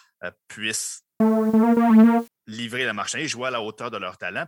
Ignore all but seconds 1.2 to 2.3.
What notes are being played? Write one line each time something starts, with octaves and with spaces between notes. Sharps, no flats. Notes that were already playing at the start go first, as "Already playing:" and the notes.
Already playing: A3
A3
A#3
A#3
A3
A#3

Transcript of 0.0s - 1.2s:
euh, puisse